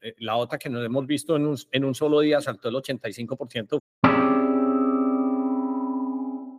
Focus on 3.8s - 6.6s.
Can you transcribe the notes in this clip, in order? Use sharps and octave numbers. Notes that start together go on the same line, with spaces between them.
C4 C#4 E4 G4 G#4 D5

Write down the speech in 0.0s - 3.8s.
la otra que nos hemos visto en un, en un solo día saltó el 85%